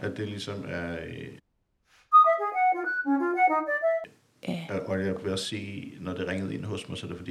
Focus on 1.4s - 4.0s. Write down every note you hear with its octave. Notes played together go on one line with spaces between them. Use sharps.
D#6
E5
G#4
F#5
F4
F#6
C#4
F4
F#5
D#4
D5
E5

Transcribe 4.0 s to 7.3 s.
Ja. Og jeg vil også sige, når det ringede ind hos mig, så er det fordi,